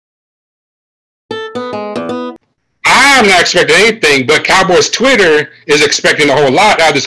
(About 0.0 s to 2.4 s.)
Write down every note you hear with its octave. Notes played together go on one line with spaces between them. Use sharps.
A4
B3
G#3
E2
B3